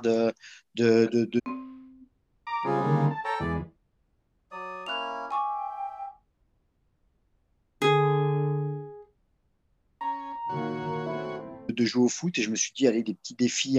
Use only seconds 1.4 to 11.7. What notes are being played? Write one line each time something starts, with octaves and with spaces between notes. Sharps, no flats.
C4
A#5 D6
C#3 G3 G#3 C4 F4 G#4
D3 D#3 A#3
A5
A4 C#5 G5 A5 A#5
E2 E3 G#3 D5
F#3 D5 D#6
A#3 C#4 E4 F#6 F7
E5 G5 G#5 C#6 D6
D3 G#4
C#4 A#5
A#2 D#3 A#3 F#4 C#5
A3 C4 E4